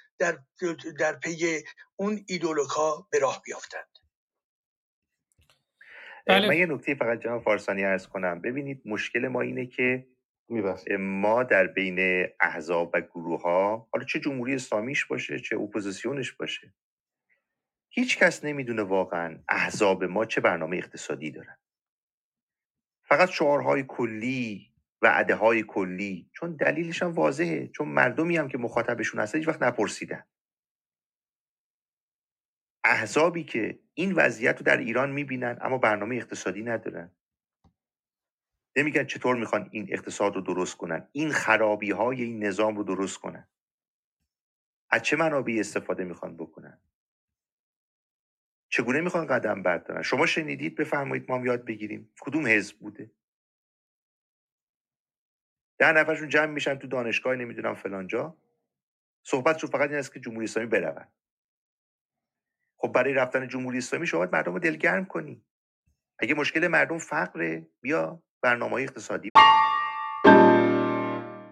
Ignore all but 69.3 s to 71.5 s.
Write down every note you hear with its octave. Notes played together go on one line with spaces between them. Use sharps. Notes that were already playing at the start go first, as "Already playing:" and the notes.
A5 C#6 D6 A#6 C7 F7
A#2 G3 C#4 D#4 A5 G6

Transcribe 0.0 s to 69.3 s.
در در پی اون ایدئولوگا به راه بیافتند. بله. من یه نکته فقط جناب فارسانی عرض کنم. ببینید مشکل ما اینه که ما در بین احزاب و گروه ها حالا چه جمهوری اسلامیش باشه چه اپوزیسیونش باشه هیچ کس نمی‌دونه واقعا احزاب ما چه برنامه اقتصادی دارن. فقط شعارهای کلی وعده های کلی چون دلیلش هم واضحه چون مردمی هم که مخاطبشون هست هیچ وقت نپرسیدن. احزابی که این وضعیت رو در ایران می‌بینن اما برنامه اقتصادی ندارن. نمیگن چطور می‌خوان این اقتصاد رو درست کنن. این خرابی های این نظام رو درست کنن. از چه منابعی استفاده می‌خوان بکنن؟ چگونه می‌خوان قدم بردارن؟ شما شنیدید؟ بفرمایید ما یاد بگیریم. کدوم حزب بوده؟ ده نفرشون جمع میشن تو دانشگاه نمی‌دونم فلانجا صحبتشون فقط این است که جمهوری اسلامی برود برای رفتن جمهوری اسلامی شما مردم رو دلگرم کنی. اگه مشکل مردم فقره بیا برنامه اقتصادی